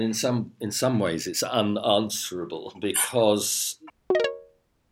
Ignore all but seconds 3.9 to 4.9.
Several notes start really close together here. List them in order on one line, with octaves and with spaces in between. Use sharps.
F#4 D#5 A#4 C#5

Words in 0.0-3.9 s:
in some, in some ways it's unanswerable because